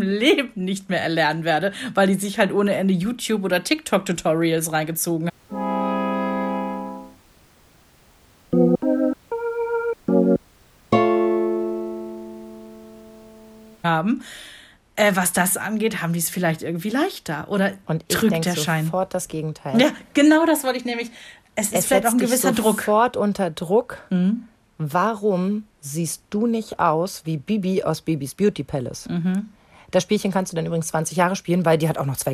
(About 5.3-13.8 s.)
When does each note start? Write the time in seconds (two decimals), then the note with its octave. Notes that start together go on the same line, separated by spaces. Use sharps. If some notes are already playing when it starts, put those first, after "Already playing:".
5.51 G3 C4 E4 G#4
8.53 F3 B3
8.82 C4 D#4
9.32 A#4
10.08 F#3 A#3 C#4
10.92 A3 F4 C#5